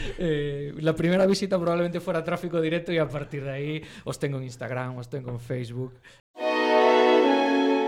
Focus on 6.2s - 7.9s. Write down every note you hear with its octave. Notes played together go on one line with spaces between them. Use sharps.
B3 D#4 F#4 A4 D#5
E5
A#3 C#4 F#4 A4 G#5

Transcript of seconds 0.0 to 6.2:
Eh, la primera visita probablemente fuera tráfico directo y a partir de ahí os tengo en Instagram, os tengo en Facebook.